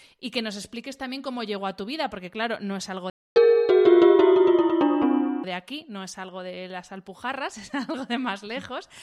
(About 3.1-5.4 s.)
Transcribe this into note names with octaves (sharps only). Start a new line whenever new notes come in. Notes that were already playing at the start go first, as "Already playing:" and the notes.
G#4 A#4
F#4 G#4
F4 G4
F4 G4
E4 F#4
E4
F4
E4
F4
D4 E4
C4 D4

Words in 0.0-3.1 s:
y que nos expliques también cómo llegó a tu vida, porque claro, no es algo